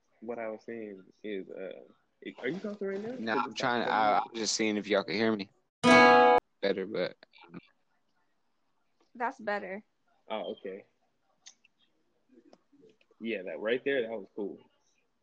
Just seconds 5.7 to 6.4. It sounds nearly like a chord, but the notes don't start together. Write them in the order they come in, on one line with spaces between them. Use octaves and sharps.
B3 E4 C#4